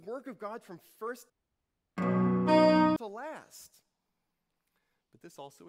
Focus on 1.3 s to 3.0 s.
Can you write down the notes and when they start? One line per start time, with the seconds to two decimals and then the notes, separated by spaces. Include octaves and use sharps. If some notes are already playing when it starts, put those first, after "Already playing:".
1.98 F#2 B2
2.47 D#4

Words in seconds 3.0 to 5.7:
to last. But this also